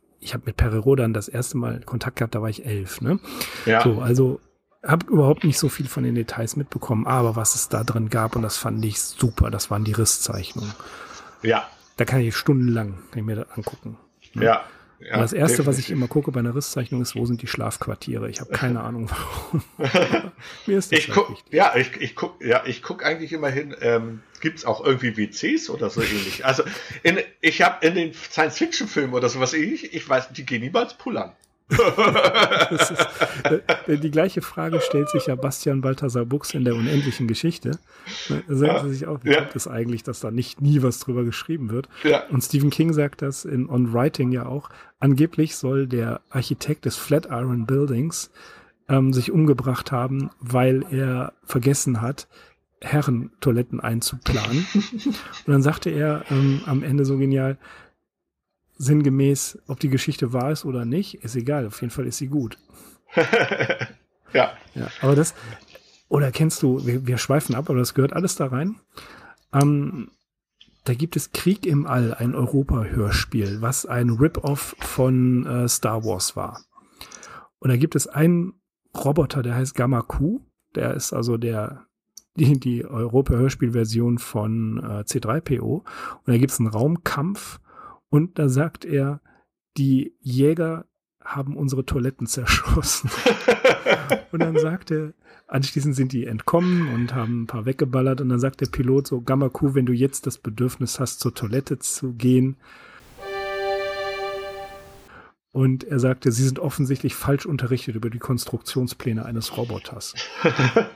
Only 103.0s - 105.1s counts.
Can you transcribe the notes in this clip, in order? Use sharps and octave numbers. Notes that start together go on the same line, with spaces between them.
G4 D5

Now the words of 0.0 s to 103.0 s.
ich habe mit Perirodan das erste Mal Kontakt gehabt, da war ich elf, ne? Ja. So, also habe überhaupt nicht so viel von den Details mitbekommen, aber was es da drin gab und das fand ich super, das waren die Risszeichnungen. Ja. Da kann ich stundenlang kann ich mir das angucken. Ne? Ja. Ja, das erste, definitiv. was ich immer gucke bei einer Risszeichnung, ist, wo sind die Schlafquartiere? Ich habe keine Ahnung, warum. Mir ist das ich guck, wichtig. Ja, ich, ich guck, ja, ich guck eigentlich immer hin. Ähm, Gibt es auch irgendwie WCs oder so ähnlich? Also in, ich habe in den Science-Fiction-Filmen oder sowas ähnlich, ich weiß, die gehen niemals pullern ist, äh, die gleiche Frage stellt sich ja Bastian Balthasar Buchs in der unendlichen Geschichte. Da sagen ja, sie sich auch, wie ja. kommt es eigentlich, dass da nicht nie was drüber geschrieben wird? Ja. Und Stephen King sagt das in On Writing ja auch. Angeblich soll der Architekt des Flatiron Buildings ähm, sich umgebracht haben, weil er vergessen hat, Herrentoiletten einzuplanen. Und dann sagte er ähm, am Ende so genial, sinngemäß, ob die Geschichte wahr ist oder nicht, ist egal. Auf jeden Fall ist sie gut. ja. Ja, aber das, oder kennst du, wir, wir schweifen ab, aber das gehört alles da rein. Ähm, da gibt es Krieg im All, ein Europa-Hörspiel, was ein Rip-Off von äh, Star Wars war. Und da gibt es einen Roboter, der heißt Gamma Q. Der ist also der die, die Europa-Hörspiel-Version von äh, C3PO. Und da gibt es einen Raumkampf und da sagt er, die Jäger haben unsere Toiletten zerschossen. und dann sagt er, anschließend sind die entkommen und haben ein paar weggeballert. Und dann sagt der Pilot so, Gamma Q, wenn du jetzt das Bedürfnis hast, zur Toilette zu gehen.